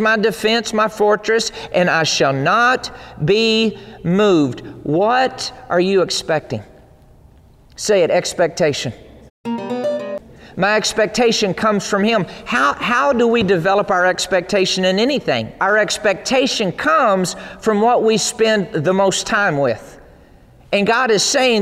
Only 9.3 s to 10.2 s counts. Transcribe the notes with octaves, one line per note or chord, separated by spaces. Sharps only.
A#3
G3
B3
D5
G#3